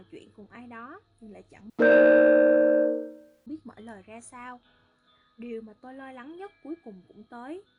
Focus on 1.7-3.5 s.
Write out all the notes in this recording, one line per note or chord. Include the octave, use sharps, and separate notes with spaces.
A#3 D#4 A#4 C5 D5 G6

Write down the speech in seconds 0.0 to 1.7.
chuyện cùng ai đó, nhưng lại chẳng